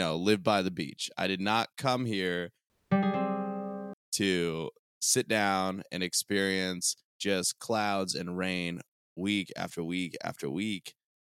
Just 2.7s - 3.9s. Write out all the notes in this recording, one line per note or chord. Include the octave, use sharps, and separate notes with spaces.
G3
G#4
C4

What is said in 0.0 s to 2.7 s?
know, live by the beach. I did not come here